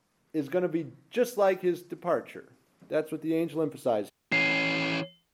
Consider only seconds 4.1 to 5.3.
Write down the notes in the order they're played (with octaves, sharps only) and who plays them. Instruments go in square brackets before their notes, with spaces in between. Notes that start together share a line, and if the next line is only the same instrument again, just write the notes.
[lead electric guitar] E3 C#4 [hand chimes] C7